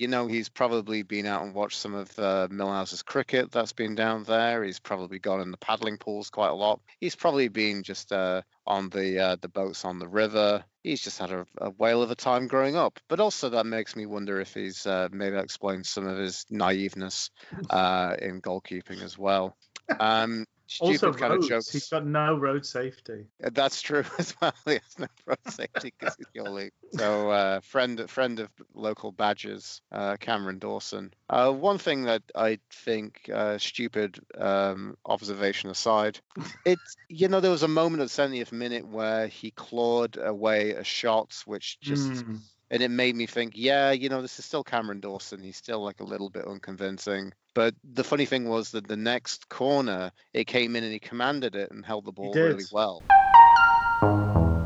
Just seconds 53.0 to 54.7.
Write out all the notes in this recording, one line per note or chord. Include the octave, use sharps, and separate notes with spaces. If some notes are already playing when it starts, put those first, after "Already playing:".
G5
A#5
F6
G#2
E2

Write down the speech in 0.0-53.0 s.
You know he's probably been out and watched some of uh, millhouse's cricket that's been down there. He's probably gone in the paddling pools quite a lot. He's probably been just uh, on the uh, the boats on the river. He's just had a, a whale of a time growing up. But also that makes me wonder if he's uh, maybe explains some of his naiveness uh, in goalkeeping as well. Um stupid also, kind roads. of jokes He's got no road safety. uh, That's true as well. He has no road safety because he's goalie. So, uh, friend friend of local badgers, uh, Cameron Dawson. Uh, one thing that I think, uh, stupid um, observation aside, it's you know there was a moment at the 70th minute where he clawed away a shot, which just Mm. And it made me think, yeah, you know, this is still Cameron Dawson. He's still like a little bit unconvincing. But the funny thing was that the next corner, it came in and he commanded it and held the He ball really well.